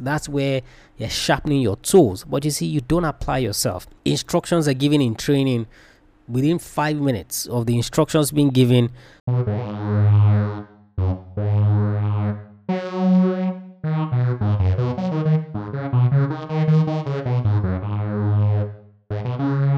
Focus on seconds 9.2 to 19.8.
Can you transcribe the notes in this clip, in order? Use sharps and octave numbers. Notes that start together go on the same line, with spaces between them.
B2
G#2
B2
G#2
F#2
G#2
F#3
D#3
B2
G#2
F#2
B2
F#3
D#3
D#3
G#2
C#3
B2
C#3
D#3
D#3
D#3
D#3
C#3
B2
G#2
F#2
G#2
G#2
B2
C#3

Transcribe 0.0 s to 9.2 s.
That's where you're sharpening your tools. But you see, you don't apply yourself. Instructions are given in training within five minutes of the instructions being given